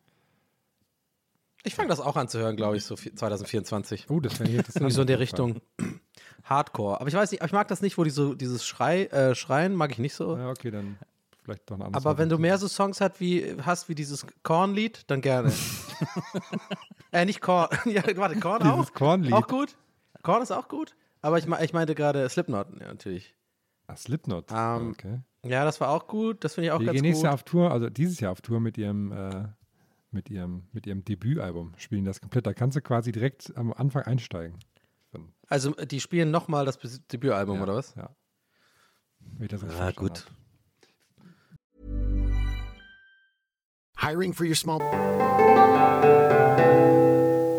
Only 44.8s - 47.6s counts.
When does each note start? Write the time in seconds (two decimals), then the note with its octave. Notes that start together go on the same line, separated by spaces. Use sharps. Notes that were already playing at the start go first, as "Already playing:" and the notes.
Already playing: D3 A4
44.92 G2
45.20 C4 C5
45.39 A4
45.48 C4
45.56 G4
45.75 D3
46.02 D3
46.30 C3
46.58 E3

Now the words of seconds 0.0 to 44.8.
Ich fange das auch an zu hören, glaube ich, so vi- 2024. Oh, das wäre hier Irgendwie so in der Richtung Hardcore. Aber ich weiß nicht, ich mag das nicht, wo die so dieses Schrei, äh, Schreien mag ich nicht so. Ja, okay, dann vielleicht doch ein anderes. Aber wenn du mehr so Songs hast wie, hast wie dieses Korn-Lied, dann gerne. äh, nicht Korn. ja, warte, Korn auch? Dieses Korn-Lied. Auch gut? Korn ist auch gut? Aber ich, ich meinte gerade Slipknot, ja, natürlich. Ah, Slipknot. Ähm, okay. Ja, das war auch gut. Das finde ich auch Die ganz gehen nächstes gut. Jahr auf Tour, also dieses Jahr auf Tour mit ihrem, äh, mit ihrem, mit ihrem Debütalbum. Spielen das komplett. Da kannst du quasi direkt am Anfang einsteigen. Also, die spielen nochmal das Debütalbum, ja, oder was? Ja. Ah, gut. Hiring for your small